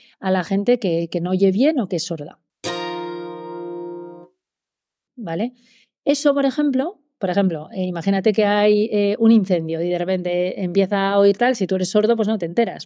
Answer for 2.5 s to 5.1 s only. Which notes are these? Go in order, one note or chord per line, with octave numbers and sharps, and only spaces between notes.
D#3 F3 F4 A#4 A#5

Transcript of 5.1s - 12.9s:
¿vale? Eso, por ejemplo, por ejemplo, eh, imagínate que hay eh, un incendio y de repente empieza a oír tal, si tú eres sordo, pues no te enteras.